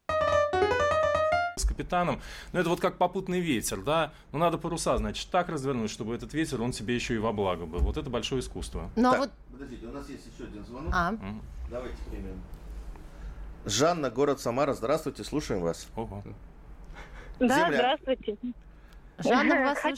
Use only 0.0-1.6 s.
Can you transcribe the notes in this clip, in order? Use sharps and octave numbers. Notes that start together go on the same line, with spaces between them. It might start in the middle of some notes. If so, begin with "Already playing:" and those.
D#5
D5
D#5
D5
F#4
G#4
B4
D5
D#5
D5
D#5
F5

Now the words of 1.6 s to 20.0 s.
с капитаном. Ну, это вот как попутный ветер, да? Ну, надо паруса, значит, так развернуть, чтобы этот ветер, он тебе еще и во благо был. Вот это большое искусство. Ну, а вот... Подождите, у нас есть еще один звонок. А. Давайте примем. Жанна, город Самара, здравствуйте, слушаем вас. Ого. Да, Земля. здравствуйте. Жанна, вас Хочу